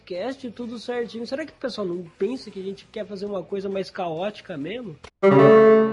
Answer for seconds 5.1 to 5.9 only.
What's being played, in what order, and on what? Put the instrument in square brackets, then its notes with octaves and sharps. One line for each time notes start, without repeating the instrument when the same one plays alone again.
[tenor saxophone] G3
C#3
A3